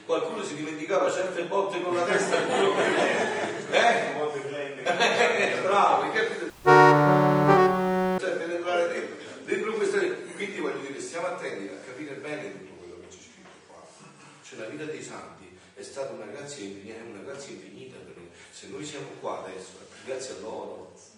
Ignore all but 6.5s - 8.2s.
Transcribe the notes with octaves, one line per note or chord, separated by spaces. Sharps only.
D3 F#4 A#4
F#3
F#3 G4
F#4